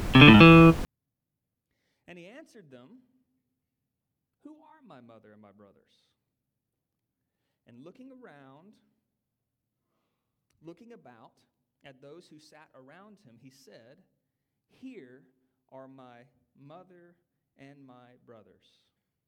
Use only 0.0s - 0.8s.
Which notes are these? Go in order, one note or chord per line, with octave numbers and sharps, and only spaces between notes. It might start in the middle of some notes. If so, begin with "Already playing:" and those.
C3
D3
A2
G#2
E3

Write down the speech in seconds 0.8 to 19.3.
And he answered them, Who are my mother and my brothers? And looking around, looking about at those who sat around him, he said, Here are my mother and my brothers.